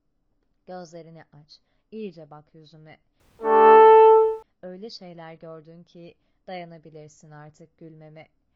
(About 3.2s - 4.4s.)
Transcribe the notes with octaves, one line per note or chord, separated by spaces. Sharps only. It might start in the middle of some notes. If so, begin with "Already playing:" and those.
A3 D4 G4 A4